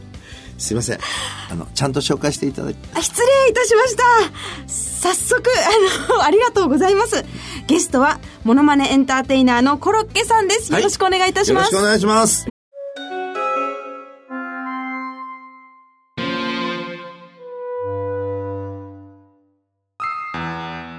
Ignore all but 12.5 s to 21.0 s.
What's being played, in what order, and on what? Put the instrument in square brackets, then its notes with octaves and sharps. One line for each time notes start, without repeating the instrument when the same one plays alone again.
[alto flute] C#5
[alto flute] C#4 [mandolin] F#5
[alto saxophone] F#4
[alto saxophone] G#4 [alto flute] C5 [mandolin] E5
[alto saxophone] C#4
[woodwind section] C4 [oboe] F4
[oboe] C6
[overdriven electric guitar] F3 [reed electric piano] A#3 C#4 [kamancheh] C5
[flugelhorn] B4
[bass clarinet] G2
[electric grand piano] D#6 E6 C7
E2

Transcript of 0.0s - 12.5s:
すいません。あのちゃんと紹介していただき失礼いたしました。早速あの ありがとうございます。ゲストはモノマネエンターテイナーのコロッケさんです。よろしくお願いいたします、よろしくお願いします。